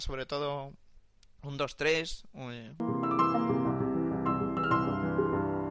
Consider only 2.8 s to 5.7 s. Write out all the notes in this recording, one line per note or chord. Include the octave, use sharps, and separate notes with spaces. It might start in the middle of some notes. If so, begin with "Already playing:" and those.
Already playing: E3 A#3 E4 C6
C3
E4 E6
D6
E3 C6 E6
A#3
C3
C2
C3
E3
C2
C2 C6 E6
C3
E3 E6
F6
C2 C6 E6
G2
E3
G3
G2